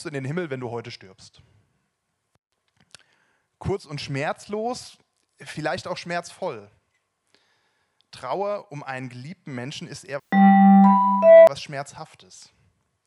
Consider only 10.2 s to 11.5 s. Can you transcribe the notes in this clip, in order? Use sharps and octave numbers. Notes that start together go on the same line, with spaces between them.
G3
B5
E5